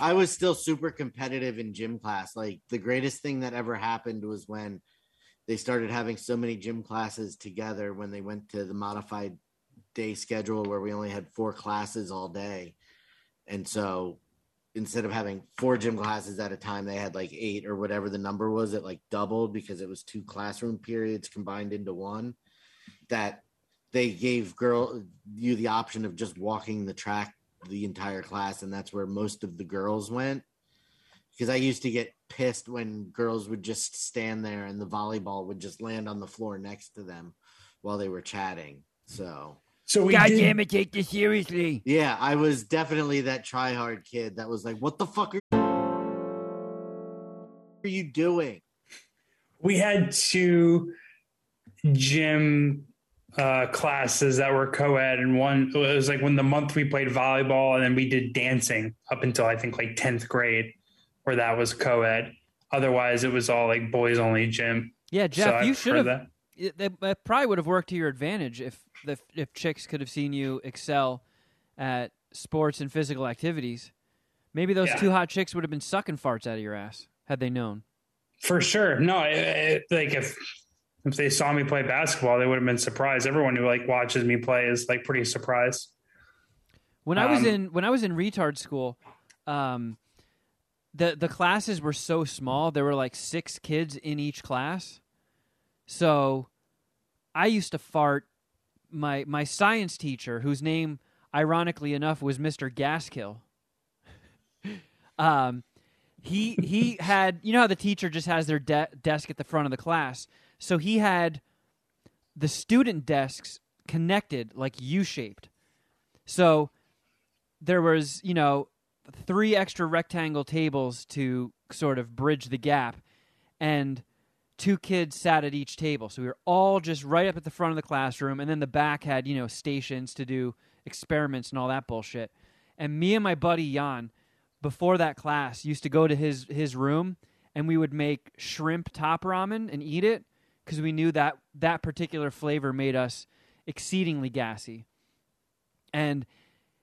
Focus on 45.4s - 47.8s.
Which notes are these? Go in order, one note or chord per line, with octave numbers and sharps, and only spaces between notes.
F3 G3 A3 C#4 A4 C5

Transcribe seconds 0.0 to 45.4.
I was still super competitive in gym class. Like the greatest thing that ever happened was when they started having so many gym classes together when they went to the modified day schedule where we only had four classes all day. And so instead of having four gym classes at a time, they had like eight or whatever the number was. It like doubled because it was two classroom periods combined into one. That they gave girl you the option of just walking the track the entire class, and that's where most of the girls went. Because I used to get pissed when girls would just stand there and the volleyball would just land on the floor next to them while they were chatting. So so we God did, damn it, take this seriously. yeah, I was definitely that try hard kid that was like, "What the fuck are